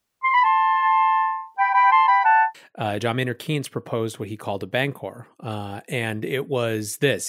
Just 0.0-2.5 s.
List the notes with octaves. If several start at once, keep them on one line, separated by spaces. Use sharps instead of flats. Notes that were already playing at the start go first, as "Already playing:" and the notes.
C6
B5
A5 C6
G5 B5
G5 B5
A5 C6
G5 B5
F#5 A5